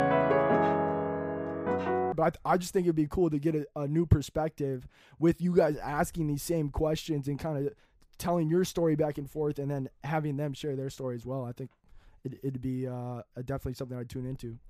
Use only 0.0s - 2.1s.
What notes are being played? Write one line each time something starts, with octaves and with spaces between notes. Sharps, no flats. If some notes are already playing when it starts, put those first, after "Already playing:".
Already playing: E2 C#3 E3 G#3 C#5 F#5
B4 E5
G#4 C#5
F#2 E3 G#3 G#4 C#5
F#2 F#3 F#4 B4
F#4 B4